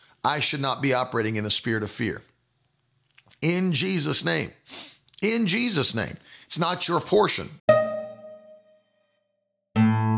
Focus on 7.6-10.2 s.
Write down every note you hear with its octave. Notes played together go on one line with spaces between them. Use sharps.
D#5
A2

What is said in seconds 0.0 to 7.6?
I should not be operating in a spirit of fear. In Jesus' name. In Jesus' name. It's not your portion.